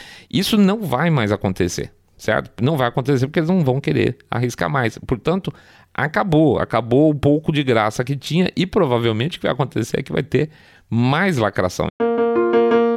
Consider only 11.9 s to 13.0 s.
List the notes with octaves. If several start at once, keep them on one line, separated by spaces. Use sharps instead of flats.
A#3
A#3
F4
A#3
A#3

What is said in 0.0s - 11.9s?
isso não vai mais acontecer, certo? Não vai acontecer porque eles não vão querer arriscar mais. Portanto, acabou, acabou o pouco de graça que tinha e provavelmente o que vai acontecer é que vai ter mais lacração.